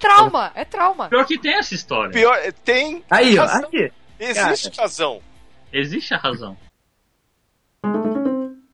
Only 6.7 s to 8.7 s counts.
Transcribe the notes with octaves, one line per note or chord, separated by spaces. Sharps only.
G#3
A3
A3
C#4
C4